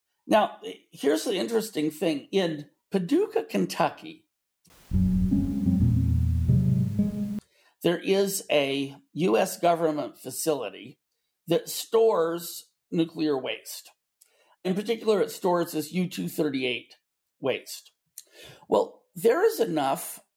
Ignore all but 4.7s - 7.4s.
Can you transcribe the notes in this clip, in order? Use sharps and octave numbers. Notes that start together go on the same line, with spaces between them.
D#1 F#2
G#3 C4 C#4
F#2 F#3 C4
E2 A#2
G#2 C3 F#3 G#3
G#3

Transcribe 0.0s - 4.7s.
Now, here's the interesting thing in Paducah, Kentucky,